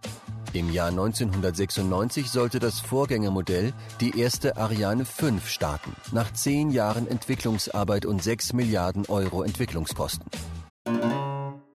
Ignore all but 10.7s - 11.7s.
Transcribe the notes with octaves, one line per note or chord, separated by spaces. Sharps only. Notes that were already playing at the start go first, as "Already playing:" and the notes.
A#2
G2
A#2
C#3